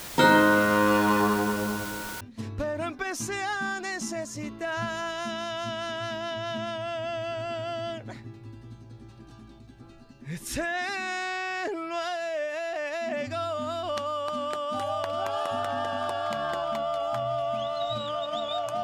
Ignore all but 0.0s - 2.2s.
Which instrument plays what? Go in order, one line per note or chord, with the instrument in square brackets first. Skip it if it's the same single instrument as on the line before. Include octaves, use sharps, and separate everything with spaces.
[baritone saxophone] G#2 [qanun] D#4 C5 [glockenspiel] A#5 F6 F#6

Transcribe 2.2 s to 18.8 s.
pero empecé a necesitar. Te luego.